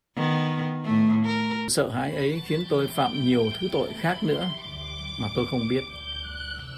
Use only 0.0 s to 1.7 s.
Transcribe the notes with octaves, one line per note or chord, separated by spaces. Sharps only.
D#3 B3
A2 A3
A#4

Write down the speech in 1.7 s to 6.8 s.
sợ hãi ấy khiến tôi phạm nhiều thứ tội khác nữa mà tôi không biết.